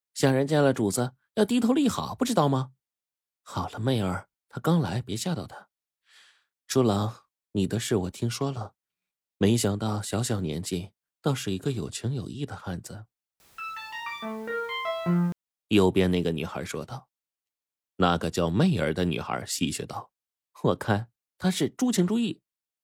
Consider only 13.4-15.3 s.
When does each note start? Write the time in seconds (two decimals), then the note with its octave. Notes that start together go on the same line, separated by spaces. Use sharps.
13.58 E6
13.76 A5
13.92 A#5
14.06 D6
14.22 A3
14.47 A#4
14.69 C6
14.85 E5
15.06 F3